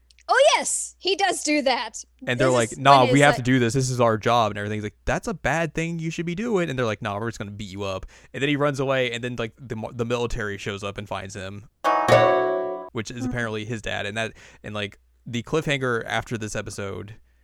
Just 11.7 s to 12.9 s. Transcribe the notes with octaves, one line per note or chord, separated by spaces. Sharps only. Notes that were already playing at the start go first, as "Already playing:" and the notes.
E3 F#3 D#4
F#3 D4 E4 F#4 C#5